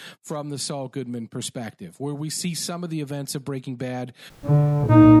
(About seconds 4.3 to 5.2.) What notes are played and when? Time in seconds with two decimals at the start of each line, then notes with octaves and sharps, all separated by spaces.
4.45 D3
4.87 A#2 D#4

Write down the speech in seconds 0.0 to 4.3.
from the Saul Goodman perspective, where we see some of the events of Breaking Bad